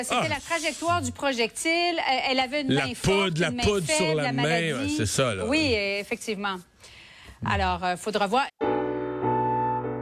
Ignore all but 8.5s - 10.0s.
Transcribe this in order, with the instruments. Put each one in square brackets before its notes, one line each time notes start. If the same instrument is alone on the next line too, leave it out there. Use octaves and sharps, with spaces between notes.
[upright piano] B1 B2 B3 D4 A4 [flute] G#5
[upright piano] B1 B2 B3 D4 A4 [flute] A5
[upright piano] B2 B3 D4 A4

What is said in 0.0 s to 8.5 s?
C'était ah. la trajectoire du projectile. Elle avait une la main poudre, la poudre sur la, main. c'est ça, là. Oui, effectivement. Alors, il euh, faudra voir.